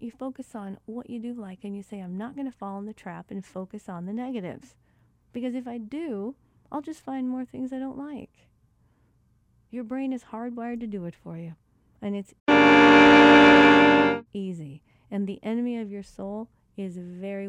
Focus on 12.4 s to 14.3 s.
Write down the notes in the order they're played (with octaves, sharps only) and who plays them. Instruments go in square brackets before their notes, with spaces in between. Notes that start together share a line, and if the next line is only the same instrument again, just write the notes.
[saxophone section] F#2 C#3 G3 A#3 D4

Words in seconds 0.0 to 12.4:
you focus on what you do like and you say, I'm not going to fall in the trap and focus on the negatives. Because if I do, I'll just find more things I don't like. Your brain is hardwired to do it for you, and it's